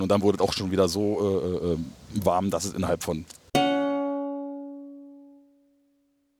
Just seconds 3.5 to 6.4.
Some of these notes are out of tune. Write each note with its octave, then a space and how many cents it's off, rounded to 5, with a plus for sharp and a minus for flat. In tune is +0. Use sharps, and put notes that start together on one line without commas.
C#4 +30 F#5 +0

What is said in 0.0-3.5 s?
Und dann wurde es auch schon wieder so äh, warm, dass es innerhalb von